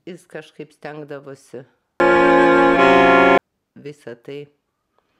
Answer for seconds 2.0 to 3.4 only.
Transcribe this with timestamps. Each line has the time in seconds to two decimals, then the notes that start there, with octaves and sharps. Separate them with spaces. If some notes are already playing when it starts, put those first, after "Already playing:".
Already playing: F3 A#3 C#4
2.74 C3 F#3 C#4 F4